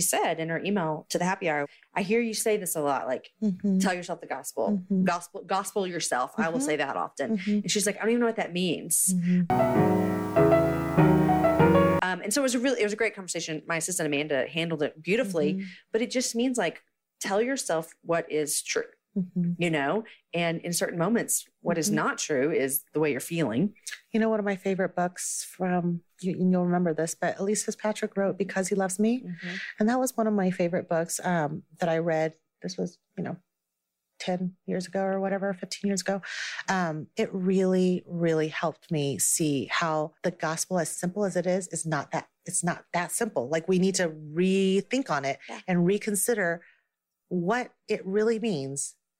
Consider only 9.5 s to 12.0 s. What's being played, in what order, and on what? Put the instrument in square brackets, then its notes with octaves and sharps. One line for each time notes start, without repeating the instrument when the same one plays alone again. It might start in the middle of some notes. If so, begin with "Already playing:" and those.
Already playing: [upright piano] C#2 B2 F#3 F#5
E5
G#2 F#3
E2 C#3 E3 E5
E5
D#2 D#3 F#3
F#5
E5
F#2 E3 A#4
C#5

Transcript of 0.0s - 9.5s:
said in her email to the happy hour, I hear you say this a lot, like Mhm. tell yourself the gospel, Mhm. gospel, gospel yourself. I will Mhm. say that often. Mhm. And she's like, I don't even know what that means. Mhm.